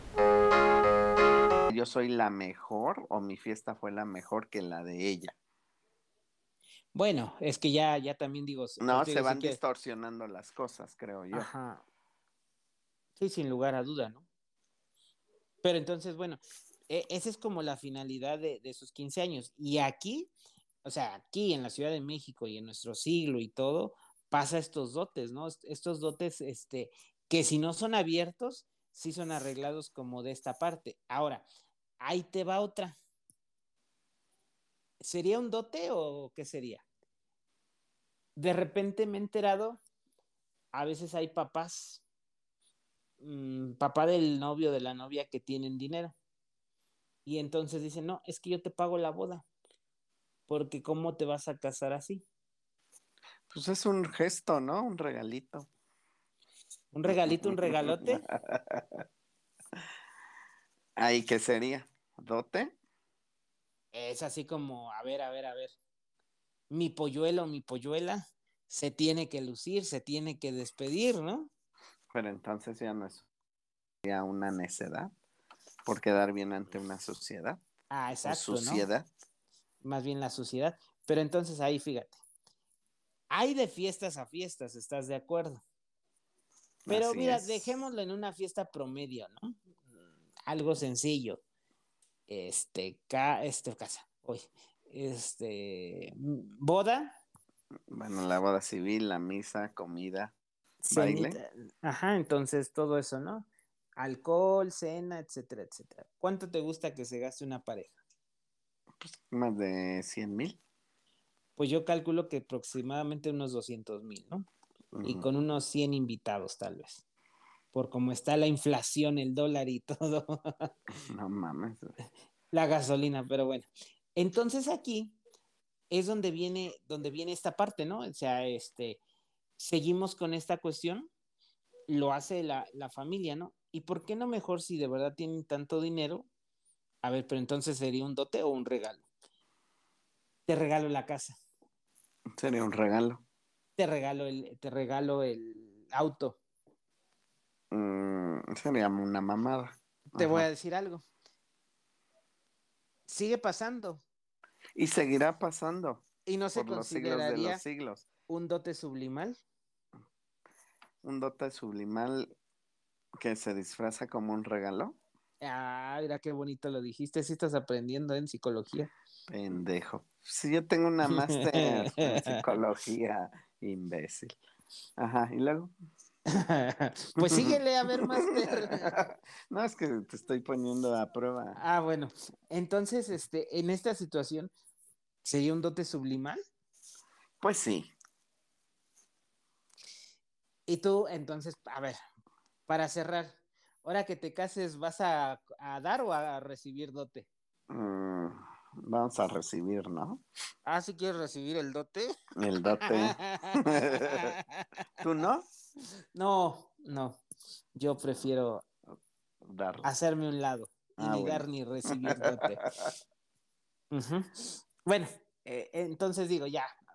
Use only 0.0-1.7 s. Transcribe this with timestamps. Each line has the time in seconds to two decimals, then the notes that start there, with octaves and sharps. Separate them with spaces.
0.17 G#2 G#4
0.51 G#3 C#4 F4
0.84 G#2
1.17 G#3 C#4 F4
1.50 F#3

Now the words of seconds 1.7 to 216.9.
yo soy la mejor o mi fiesta fue la mejor que la de ella. Bueno, es que ya, ya también digo. No, se van que... distorsionando las cosas, creo yo. Ajá. Sí, sin lugar a duda, ¿no? Pero entonces, bueno, e esa es como la finalidad de, de esos 15 años. Y aquí, o sea, aquí en la Ciudad de México y en nuestro siglo y todo, pasa estos dotes, ¿no? Estos dotes, este, que si no son abiertos, sí son arreglados como de esta parte. Ahora, ahí te va otra. ¿Sería un dote o qué sería? De repente me he enterado, a veces hay papás, mmm, papá del novio, de la novia que tienen dinero. Y entonces dicen, no, es que yo te pago la boda, porque ¿cómo te vas a casar así? Pues es un gesto, ¿no? Un regalito. ¿Un regalito, un regalote? ¿Ahí qué sería? ¿Dote? Es así como, a ver, a ver, a ver. Mi polluelo, mi polluela, se tiene que lucir, se tiene que despedir, ¿no? Pero entonces ya no es ya una necedad por quedar bien ante una sociedad. Ah, exacto. Sociedad. ¿no? Más bien la sociedad. Pero entonces ahí, fíjate. Hay de fiestas a fiestas, ¿estás de acuerdo? Pero Así mira, es. dejémoslo en una fiesta promedio, ¿no? Algo sencillo. Este, ca este casa, hoy, este, boda. Bueno, la boda civil, la misa, comida, baile. Cenita. Ajá, entonces todo eso, ¿no? Alcohol, cena, etcétera, etcétera. ¿Cuánto te gusta que se gaste una pareja? Pues más de 100 mil. Pues yo calculo que aproximadamente unos 200 mil, ¿no? y con unos 100 invitados tal vez. Por cómo está la inflación, el dólar y todo. No mames. La gasolina, pero bueno. Entonces aquí es donde viene, donde viene esta parte, ¿no? O sea, este, seguimos con esta cuestión, lo hace la, la familia, ¿no? ¿Y por qué no mejor si de verdad tienen tanto dinero? A ver, pero entonces sería un dote o un regalo. Te regalo la casa. Sería un regalo te regalo el, te regalo el auto. Mm, sería una mamada. Te Ajá. voy a decir algo. Sigue pasando. Y seguirá pasando. Y no se por consideraría los siglos de los siglos. un dote sublimal. Un dote sublimal que se disfraza como un regalo. Ah, mira qué bonito lo dijiste. Si estás aprendiendo en psicología. Pendejo. Si yo tengo una máster en psicología Imbécil. Ajá, ¿y luego? pues síguele a ver, Master. no, es que te estoy poniendo a prueba. Ah, bueno. Entonces, este, en esta situación, ¿sería un dote sublimal? Pues sí. Y tú, entonces, a ver, para cerrar, ahora que te cases, ¿vas a, a dar o a recibir dote? Mm, vamos a recibir, ¿no? Ah, si ¿sí quieres recibir el dote. El dote. ¿Tú no? No, no. Yo prefiero Darlo. hacerme un lado y Ah, ni dar bueno. ni recibir dote. Bueno, eh, entonces digo, ya,